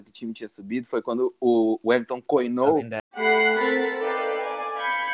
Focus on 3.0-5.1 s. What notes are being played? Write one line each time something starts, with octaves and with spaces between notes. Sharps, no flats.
A3 G4 F#5 B5 F#6 C7
C4 A4 A#4 A6 B6
D#4 A4 B4 D5 F5 G5
D5 G#5
F5 B5 G6 G#6 C#7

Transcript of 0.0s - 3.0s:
que o time tinha subido? Foi quando o Wellington coinou,